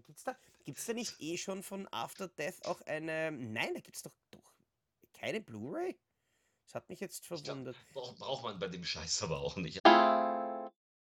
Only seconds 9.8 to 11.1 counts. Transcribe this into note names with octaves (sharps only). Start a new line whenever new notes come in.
A3 C4 E4 F4 G#4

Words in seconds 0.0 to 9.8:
Gibt's da, gibt's da nicht eh schon von After Death auch eine. Nein, da gibt's doch, doch keine Blu-ray? Das hat mich jetzt ich glaub, verwundert. braucht, man bei dem Scheiß aber auch nicht.